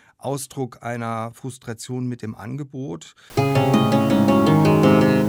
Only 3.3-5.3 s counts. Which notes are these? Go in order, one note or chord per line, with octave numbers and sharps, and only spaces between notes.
C#3 G#4
C3 C#4
A2 D#5
A2 C#4
G#2 C#4
F#2 C#4
G#2 D#3
F#2 G#3
G#2 C3
C3